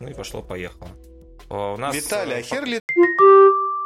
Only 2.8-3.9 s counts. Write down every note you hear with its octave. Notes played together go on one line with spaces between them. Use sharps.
C7
F4
A#6
G4 D6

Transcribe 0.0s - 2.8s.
ну и пошло-поехало. У нас... Виталий, а э, хер ли